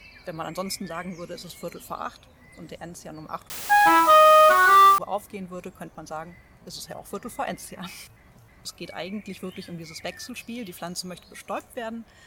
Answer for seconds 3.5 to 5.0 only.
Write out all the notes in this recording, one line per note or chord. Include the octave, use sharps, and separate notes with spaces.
G#5
E4
D#5
F#4
G4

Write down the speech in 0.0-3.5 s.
wenn man ansonsten sagen würde, es ist Viertel vor acht und der Enzian um acht